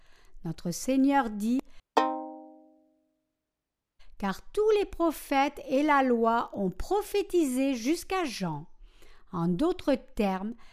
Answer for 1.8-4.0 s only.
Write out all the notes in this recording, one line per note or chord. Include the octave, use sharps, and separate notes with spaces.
C4 D#4